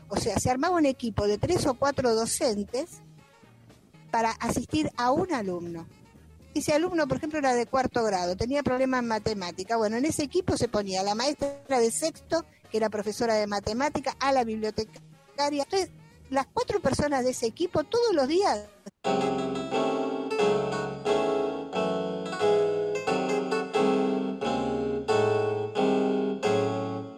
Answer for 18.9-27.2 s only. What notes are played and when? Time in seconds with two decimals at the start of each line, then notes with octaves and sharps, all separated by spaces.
19.05 C#2 C3 F#3 C4 E4
19.21 E4 G#4
19.38 E4
19.55 E4
19.72 C3 D#3 A3 C#4
20.31 A4
20.39 C#2 C#3 F#3 A3 D#4 E4 G#4
20.72 D#4 F#4
21.05 E2 D#3 A3 C#4 E4 G#4
21.73 F#2 E3 A3
22.26 E4
22.32 F#4
22.40 G#2 E3 G#3 E4 G#4
22.95 C5
23.07 C3 D#3 F#3 F#4 A4
23.29 G#4 C5
23.51 F#4 A4
23.74 C2 C3 D#3 A3 E4 G#4
24.41 D#2 C#3 G#3 C4
25.08 A2 G#3 D#4 F#4 A4
25.75 C2 C3 D#3 G#3
26.43 A2 F#3 C#4 G#4 C5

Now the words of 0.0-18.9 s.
O sea, se armaba un equipo de tres o cuatro docentes para asistir a un alumno. Ese alumno, por ejemplo, era de cuarto grado, tenía problemas en matemática. Bueno, en ese equipo se ponía la maestra de sexto, que era profesora de matemática, a la biblioteca entonces, las cuatro personas de ese equipo todos los días